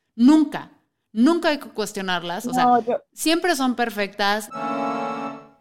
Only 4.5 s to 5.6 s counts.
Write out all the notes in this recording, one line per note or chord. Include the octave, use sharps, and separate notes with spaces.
D3 E3 A3 A#3 C#4 E6